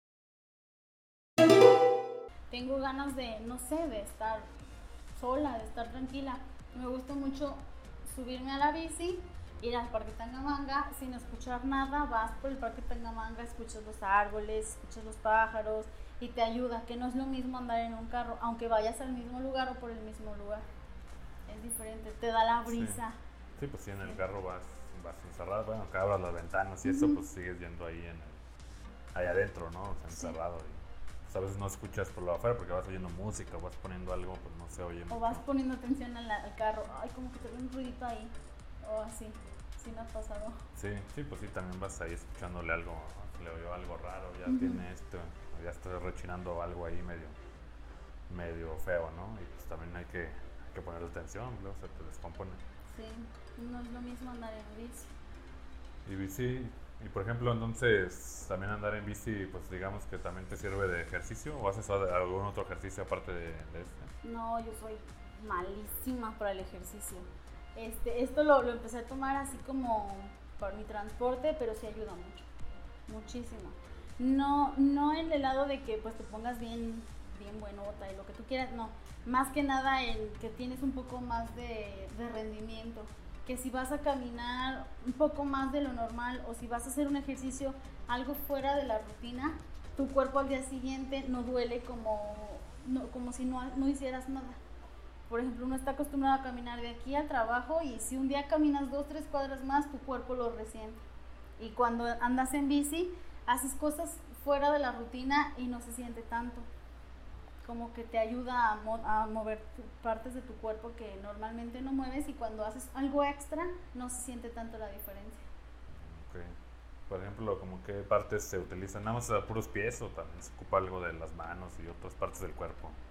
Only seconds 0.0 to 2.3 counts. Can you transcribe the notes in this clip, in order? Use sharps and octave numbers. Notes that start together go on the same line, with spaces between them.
E4
G4
B4